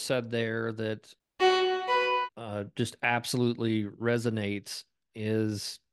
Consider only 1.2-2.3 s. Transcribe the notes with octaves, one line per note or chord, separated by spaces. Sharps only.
F#4
B4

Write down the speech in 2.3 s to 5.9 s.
uh, just absolutely resonates is